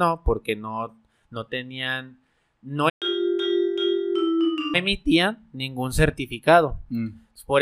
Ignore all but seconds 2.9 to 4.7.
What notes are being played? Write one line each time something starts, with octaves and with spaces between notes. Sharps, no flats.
F4 G4
F4 G4
F4 G4
E4
D#4
D4